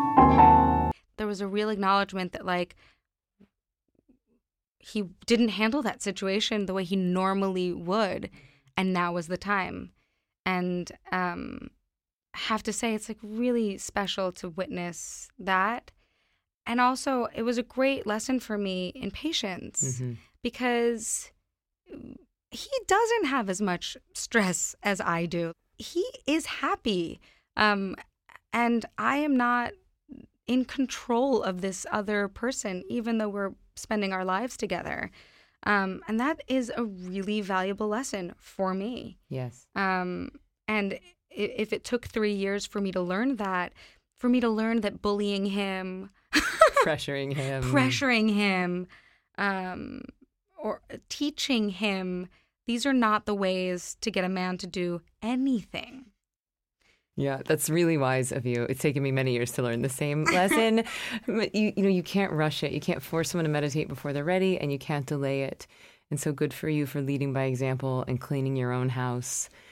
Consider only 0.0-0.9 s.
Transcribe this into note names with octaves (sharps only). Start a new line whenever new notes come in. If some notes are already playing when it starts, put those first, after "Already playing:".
Already playing: A5 C#6
D#2 D#3 F#3 C4 G#5 C6
F#5 A5